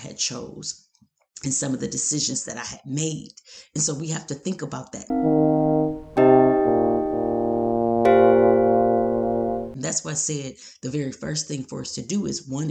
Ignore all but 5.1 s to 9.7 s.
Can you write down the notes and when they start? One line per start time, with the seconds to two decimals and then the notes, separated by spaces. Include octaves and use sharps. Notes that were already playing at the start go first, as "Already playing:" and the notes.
Already playing: C4 D#4 A#4 F5
5.24 D#3
6.17 C3 D#4 G4 D#5 G5
6.65 A#2
7.11 A#2
8.05 G4 C5 F5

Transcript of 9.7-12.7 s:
And that's why I said the very first thing for us to do is one,